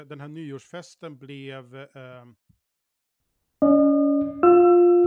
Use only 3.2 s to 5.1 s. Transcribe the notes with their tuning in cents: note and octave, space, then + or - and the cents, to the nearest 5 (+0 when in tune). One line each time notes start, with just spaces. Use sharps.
C#4 +35 D#5 -40
F4 +10 E6 +25